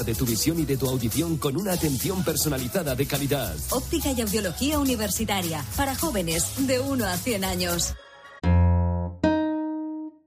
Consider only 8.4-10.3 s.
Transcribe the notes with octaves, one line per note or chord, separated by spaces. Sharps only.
F2
D#4